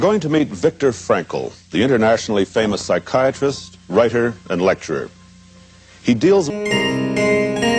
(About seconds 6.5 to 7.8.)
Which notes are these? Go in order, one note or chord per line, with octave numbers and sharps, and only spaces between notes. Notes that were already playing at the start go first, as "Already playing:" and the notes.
Already playing: G#3
C6
C2 A#5
G#3 C6
G#5
A#3 A#5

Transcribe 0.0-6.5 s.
going to meet Viktor Frankl, the internationally famous psychiatrist, writer, and lecturer. He deals